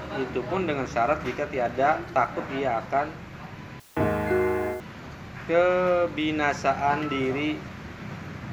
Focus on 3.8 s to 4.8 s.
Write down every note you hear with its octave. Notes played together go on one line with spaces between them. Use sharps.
D#2 G#2
F#4 C7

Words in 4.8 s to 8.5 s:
kebinasaan diri.